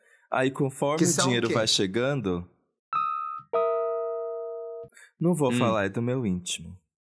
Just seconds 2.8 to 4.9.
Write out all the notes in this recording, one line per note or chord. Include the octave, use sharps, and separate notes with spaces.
D#6 E6
A#4 E5 D#6